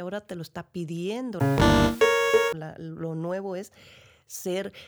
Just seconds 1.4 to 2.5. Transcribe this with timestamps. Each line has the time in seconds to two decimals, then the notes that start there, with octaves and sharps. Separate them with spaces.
1.41 C#3
1.58 G1 D#2 A#3 D4 E4
2.01 A#4 C#5
2.34 A#4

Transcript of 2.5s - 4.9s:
La- lo nuevo es ser